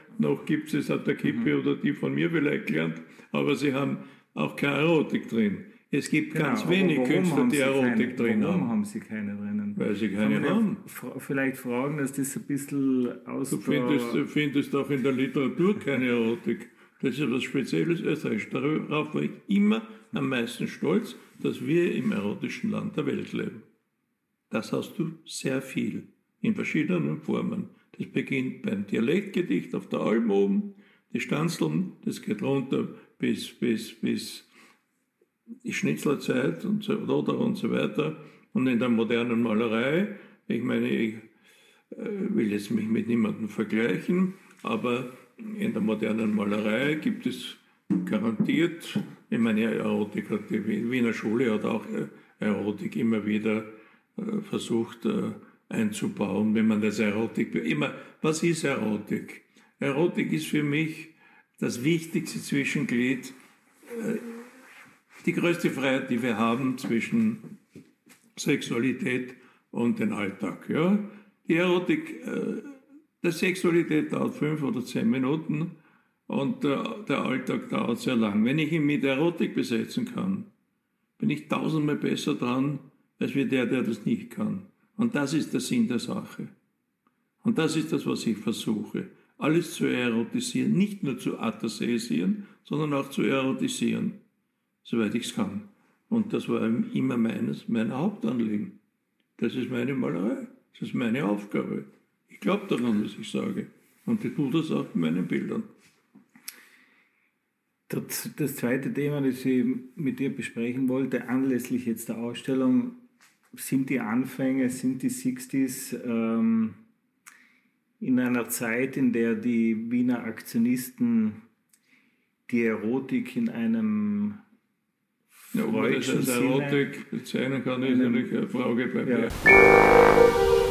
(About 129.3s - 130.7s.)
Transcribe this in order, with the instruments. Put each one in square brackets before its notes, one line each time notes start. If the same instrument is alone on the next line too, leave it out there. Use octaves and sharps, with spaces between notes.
[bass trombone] G#1 [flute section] G4 [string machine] A#4 B4 [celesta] A6 C#7 D7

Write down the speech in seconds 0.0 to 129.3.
Noch gibt es, hat der Kippe mhm. oder die von mir vielleicht gelernt, aber sie haben auch keine Erotik drin. Es gibt genau, ganz wenig Künstler, die Erotik drin warum haben. haben sie keine drinnen? Weil sie keine haben. Vielleicht fragen, dass das ein bisschen aus du findest, du findest auch in der Literatur keine Erotik. Das ist etwas Spezielles Österreich. Darauf war ich immer am meisten stolz, dass wir im erotischen Land der Welt leben. Das hast du sehr viel, in verschiedenen Formen. Das beginnt beim Dialektgedicht auf der Alm oben, die Stanzeln, das geht runter bis, bis, bis die Schnitzlerzeit und so, oder und so weiter. Und in der modernen Malerei, ich meine, ich äh, will jetzt mich mit niemandem vergleichen, aber in der modernen Malerei gibt es garantiert, ich meine, Erotik hat die Wiener Schule hat auch äh, Erotik immer wieder äh, versucht einzubauen, wenn man das Erotik, immer, was ist Erotik? Erotik ist für mich das wichtigste Zwischenglied die größte Freiheit, die wir haben zwischen Sexualität und den Alltag. Ja? Die Erotik, äh, Der Sexualität dauert fünf oder zehn Minuten und der, der Alltag dauert sehr lang. Wenn ich ihn mit Erotik besetzen kann, bin ich tausendmal besser dran, als wie der, der das nicht kann. Und das ist der Sinn der Sache. Und das ist das, was ich versuche. Alles zu erotisieren, nicht nur zu athasesieren, sondern auch zu erotisieren, soweit ich es kann. Und das war immer meines, mein Hauptanliegen. Das ist meine Malerei. Das ist meine Aufgabe. Ich glaube daran, was ich sage. Und ich tue das auch in meinen Bildern. Das, das zweite Thema, das ich mit dir besprechen wollte, anlässlich jetzt der Ausstellung, sind die Anfänge, sind die 60s ähm, in einer Zeit, in der die Wiener Aktionisten die Erotik in einem ja, ob man das als Erotik bezeichnen kann, ist natürlich eine Frage bei ja.